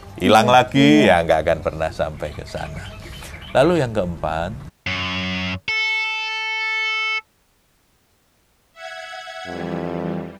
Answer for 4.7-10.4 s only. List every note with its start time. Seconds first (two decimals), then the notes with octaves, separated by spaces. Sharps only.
4.87 F#2
5.68 A4
8.73 E5 F#5 G#6
9.47 F2 E3 G3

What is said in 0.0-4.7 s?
hilang lagi, ya nggak akan pernah sampai ke sana. Lalu yang keempat,